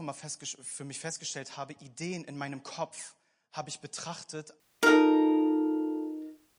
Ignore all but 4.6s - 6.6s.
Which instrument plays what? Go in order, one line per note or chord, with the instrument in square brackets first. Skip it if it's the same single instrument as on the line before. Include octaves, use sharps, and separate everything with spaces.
[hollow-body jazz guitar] D#4 [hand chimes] F4 A4 A5 [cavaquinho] A#4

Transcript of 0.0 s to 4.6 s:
immer für mich festgestellt habe, Ideen in meinem Kopf habe ich betrachtet